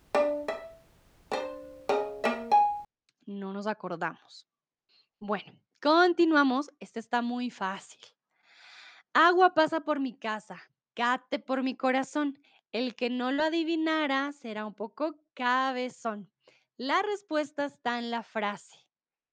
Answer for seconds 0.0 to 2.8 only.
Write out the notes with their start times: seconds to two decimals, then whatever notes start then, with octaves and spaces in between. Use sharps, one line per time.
0.15 D4 E5
0.48 E5
1.32 D4 C5
1.89 C#3 D#5
2.24 A#3 E5
2.52 G#5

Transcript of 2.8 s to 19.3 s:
no nos acordamos. Bueno, continuamos. Este está muy fácil. Agua pasa por mi casa, cate por mi corazón. El que no lo adivinara será un poco cabezón. La respuesta está en la frase.